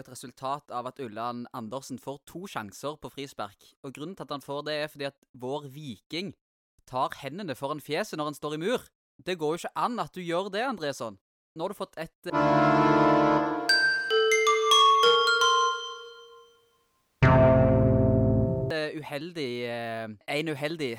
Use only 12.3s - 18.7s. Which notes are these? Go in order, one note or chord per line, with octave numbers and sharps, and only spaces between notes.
D2 D3 D#3 D4 E4 F4
G6
A4
C7
D6
C#6
A#4
F6
C6
A1 F2 C3